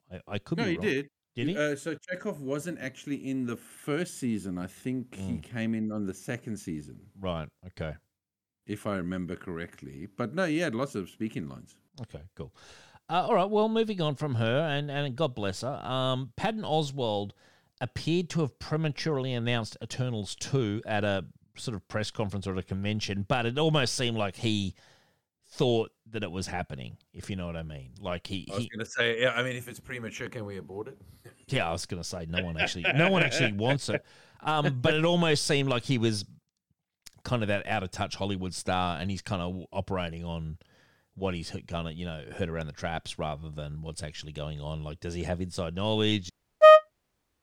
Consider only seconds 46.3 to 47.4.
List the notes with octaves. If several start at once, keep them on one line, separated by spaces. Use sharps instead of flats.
D#5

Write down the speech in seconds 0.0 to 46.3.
I, I could no, be he wrong. did. Did he? Uh, so Chekov wasn't actually in the first season. I think mm. he came in on the second season. Right. Okay. If I remember correctly, but no, he had lots of speaking lines. Okay. Cool. Uh, all right. Well, moving on from her, and and God bless her. Um, Patton Oswalt appeared to have prematurely announced Eternals 2 at a sort of press conference or at a convention, but it almost seemed like he thought that it was happening, if you know what I mean. Like he, I was going to say, yeah. I mean, if it's premature, can we abort it? yeah, I was going to say no one actually, no one actually wants it. Um, but it almost seemed like he was kind of that out of touch Hollywood star, and he's kind of operating on what he's kind of you know heard around the traps rather than what's actually going on. Like, does he have inside knowledge?